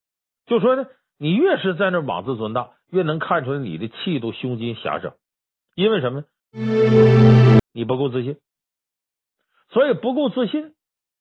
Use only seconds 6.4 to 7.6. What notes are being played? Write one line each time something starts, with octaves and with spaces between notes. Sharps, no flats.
B2 A3 A4
G4
E4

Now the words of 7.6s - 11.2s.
你不够自信。所以不够自信，